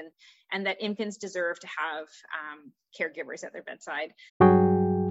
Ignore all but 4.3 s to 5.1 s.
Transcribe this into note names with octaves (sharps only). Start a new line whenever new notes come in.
G2 F#3 F#4 G#4 G5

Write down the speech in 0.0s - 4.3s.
and and that infants deserve to have um, caregivers at their bedside